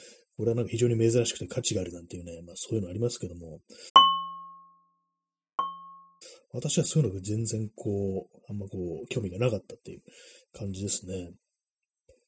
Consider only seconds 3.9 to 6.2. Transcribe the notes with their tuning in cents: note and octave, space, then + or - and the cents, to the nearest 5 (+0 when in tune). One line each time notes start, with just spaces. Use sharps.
C#6 -40
C#6 -30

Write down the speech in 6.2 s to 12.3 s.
私はそういうのが全然こう、あんまこう、興味がなかったっていう感じですね。